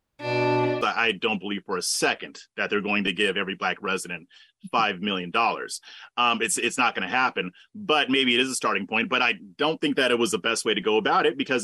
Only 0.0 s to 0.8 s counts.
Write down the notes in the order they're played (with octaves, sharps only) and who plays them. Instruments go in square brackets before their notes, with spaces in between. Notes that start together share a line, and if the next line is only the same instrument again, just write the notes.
[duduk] B2 [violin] D4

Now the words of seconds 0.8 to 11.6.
I, I don't believe for a second that they're going to give every black resident five million dollars. Um, it's it's not going to happen, but maybe it is a starting point. But I don't think that it was the best way to go about it because